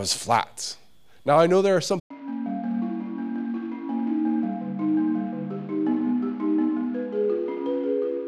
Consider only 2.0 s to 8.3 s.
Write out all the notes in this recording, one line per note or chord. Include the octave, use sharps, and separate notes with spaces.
C#4
A#3
G3
A#3
E4
C#4
A#3
A#3
E4
C#4
A#3
D#4
A#3
G3
D3
D#4
A#3
G3
D3
G4
D#4
B3
G#3
G4
D#4
B3
G#3
B4
G#4
F4
C#4
B4
G#4
F4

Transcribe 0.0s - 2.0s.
was flat. Now, I know there are some